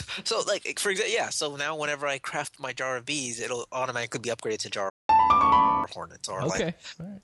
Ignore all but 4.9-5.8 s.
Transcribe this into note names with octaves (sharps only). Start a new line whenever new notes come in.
A5
B5
D6
C#6
B5